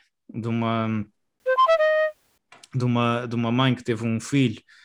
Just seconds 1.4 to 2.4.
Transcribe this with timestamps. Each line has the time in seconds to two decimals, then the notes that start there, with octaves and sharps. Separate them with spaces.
1.46 C5
1.57 C6
1.68 E5
1.78 D#5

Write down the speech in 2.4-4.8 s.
de uma, de uma mãe que teve um filho